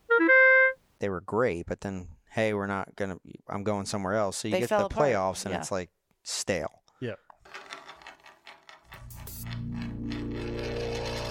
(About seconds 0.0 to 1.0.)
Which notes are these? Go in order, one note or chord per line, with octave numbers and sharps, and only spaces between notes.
A#4
E4
C5